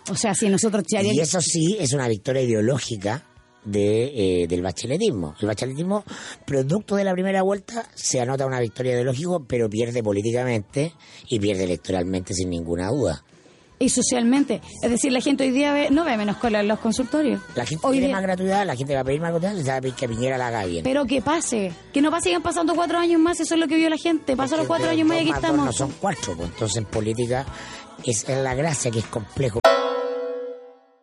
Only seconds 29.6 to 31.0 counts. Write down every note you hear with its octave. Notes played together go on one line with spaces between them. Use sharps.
C4 C#4 B4 E5